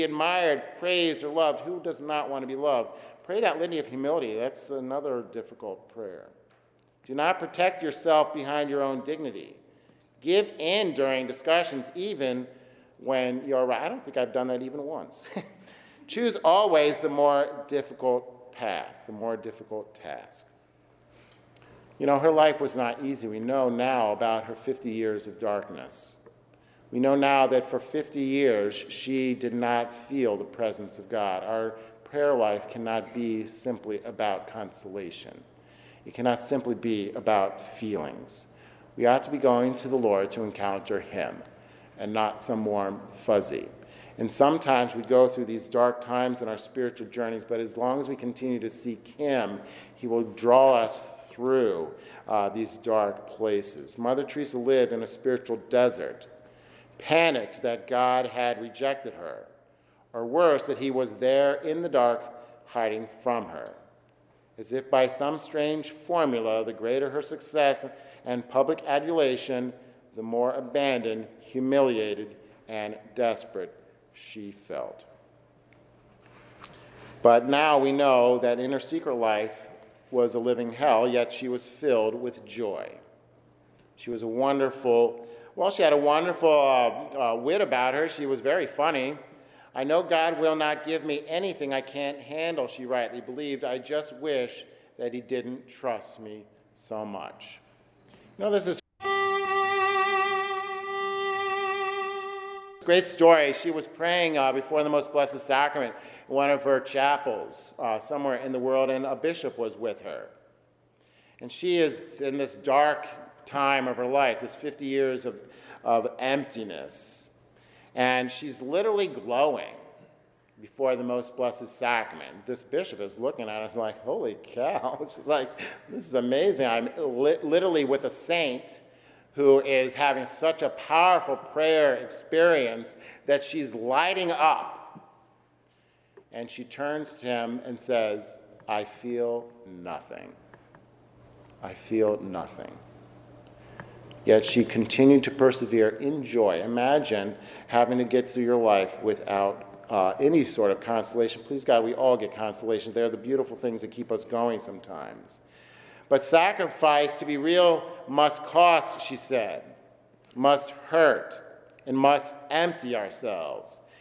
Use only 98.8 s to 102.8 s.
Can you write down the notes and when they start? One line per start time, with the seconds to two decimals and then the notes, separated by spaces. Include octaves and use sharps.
99.03 G4
99.48 G4
100.85 G4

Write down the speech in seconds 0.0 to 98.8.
admired, praised, or loved. Who does not want to be loved? Pray that litany of humility. That's another difficult prayer. Do not protect yourself behind your own dignity. Give in during discussions, even when you're right. I don't think I've done that even once. Choose always the more difficult path, the more difficult task. You know, her life was not easy. We know now about her 50 years of darkness. We know now that for 50 years she did not feel the presence of God. Our prayer life cannot be simply about consolation, it cannot simply be about feelings. We ought to be going to the Lord to encounter Him and not some warm fuzzy. And sometimes we go through these dark times in our spiritual journeys, but as long as we continue to seek Him, He will draw us through uh, these dark places. Mother Teresa lived in a spiritual desert panicked that God had rejected her, or worse, that he was there in the dark hiding from her. As if by some strange formula, the greater her success and public adulation, the more abandoned, humiliated, and desperate she felt. But now we know that in her secret life was a living hell, yet she was filled with joy. She was a wonderful well, she had a wonderful uh, uh, wit about her. She was very funny. I know God will not give me anything I can't handle, she rightly believed. I just wish that He didn't trust me so much. You know, there's this